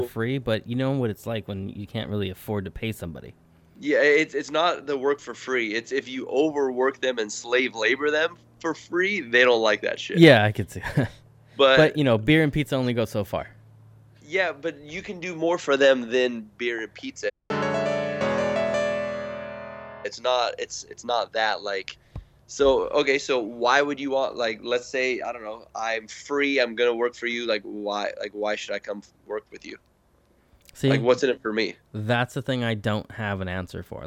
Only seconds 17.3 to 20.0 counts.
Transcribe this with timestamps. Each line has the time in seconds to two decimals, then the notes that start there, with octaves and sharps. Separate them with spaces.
17.50 F#2 D3 G#3 A4
17.62 C#5
17.74 E5
17.86 D5
18.21 E2 B2 G#3 C#5
18.38 D5
18.56 E5
18.74 D5